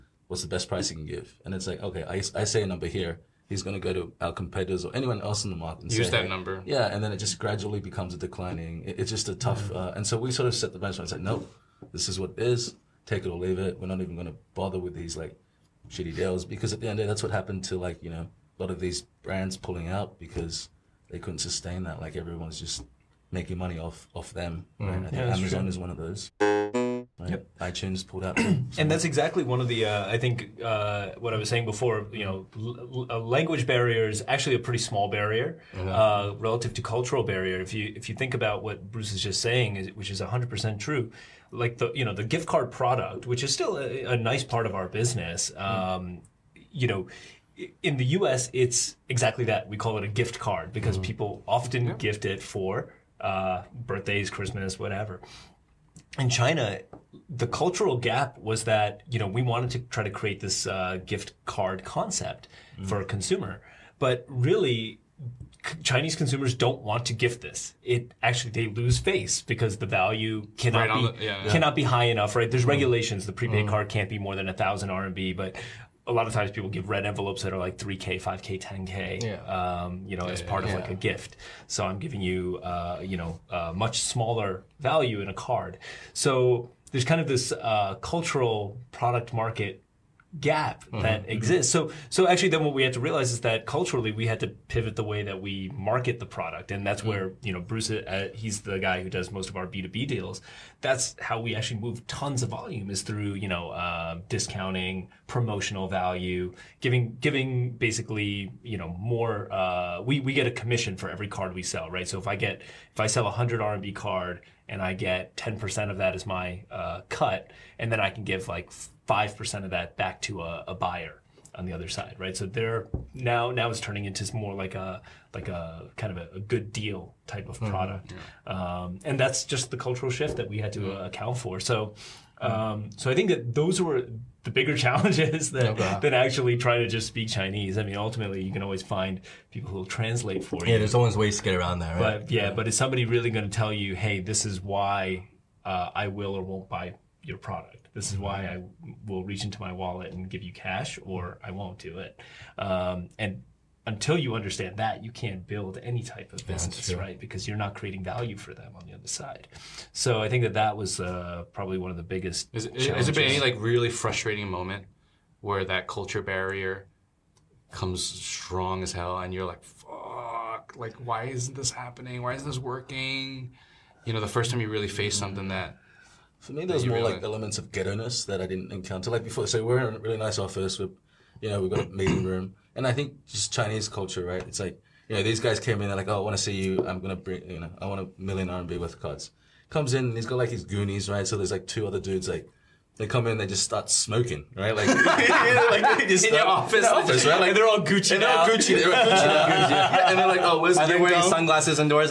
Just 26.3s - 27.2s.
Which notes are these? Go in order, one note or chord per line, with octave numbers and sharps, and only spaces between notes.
G#2
B2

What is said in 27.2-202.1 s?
Right? iTunes pulled out. and that's exactly one of the uh, I think uh, what I was saying before. You know, l- a language barrier is actually a pretty small barrier uh, relative to cultural barrier. If you if you think about what Bruce is just saying, is, which is hundred percent true, like the you know the gift card product, which is still a, a nice part of our business. Um, you know. In the U.S., it's exactly that. We call it a gift card because people often gift it for uh, birthdays, Christmas, whatever in China, the cultural gap was that you know we wanted to try to create this uh, gift card concept for a consumer, but really. Chinese consumers don't want to gift this. It actually they lose face because the value cannot Right be the- yeah. cannot be high enough. Right? There's regulations. The prepaid card can't be more than a thousand RMB, but a lot of times people give red envelopes that are like 3k, 5k, 10k. Yeah. Um, you know, as part of yeah. like a gift. So I'm giving you, uh, you know, a much smaller value in a card. So there's kind of this uh, cultural product market gap that exists. So so actually then what we had to realize is that culturally we had to pivot the way that we market the product and that's where, you know, Bruce uh, he's the guy who does most of our B2B deals. That's how we actually move tons of volume is through, you know, uh, discounting, promotional value, giving giving basically, you know, more uh, we we get a commission for every card we sell, right? So if I get if I sell a 100 RMB card and I get 10% of that as my uh, cut and then I can give like five percent of that back to a, a buyer on the other side, right? So they're now now it's turning into more like a like a kind of a, a good deal type of product, um, and that's just the cultural shift that we had to uh, account for. So. Um, so I think that those were the bigger challenges than, Okay. than actually trying to just speak Chinese. I mean, ultimately, you can always find people who will translate for you. yeah, there's always ways to get around that, right? But yeah, but is somebody really going to tell you, hey, this is why uh, I will or won't buy your product. This is why I will reach into my wallet and give you cash, or I won't do it. Um, and until you understand that, you can't build any type of business, right? Because you're not creating value for them on the other side. So I think that that was uh, probably one of the biggest. Is, is, has there been any like really frustrating moment where that culture barrier comes strong as hell, and you're like, "Fuck! Like, why isn't this happening? Why isn't this working?" You know, the first time you really face something that For me, there was more like elements of ghetto-ness that I didn't encounter. Like before, so we're in a really nice office with, you know, we've got a meeting room. And I think just Chinese culture, right? It's like, you know, these guys came in, they're like, oh, I want to see you. I'm going to bring, you know, I want a million RMB worth of cards. Comes in and he's got like his goonies, right? So there's like two other dudes, like, they come in, they just start smoking, right? Like, like they just In your office, office, right? Like And they're all Gucci and they're all. Gucci, they're all Gucci. Yeah, and they're like, oh, where's Are they wearing sunglasses indoors?